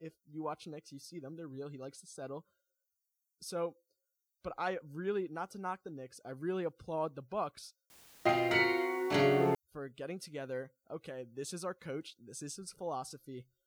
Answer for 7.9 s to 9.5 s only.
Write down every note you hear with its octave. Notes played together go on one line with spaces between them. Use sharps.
B2 C4 F4 D#5 G5 C7
F#4 A#4 F#5 B6 C#7
C#3 F#3 A3 D4
F3 A4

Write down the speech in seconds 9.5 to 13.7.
for getting together. Okay, this is our coach, this is his philosophy.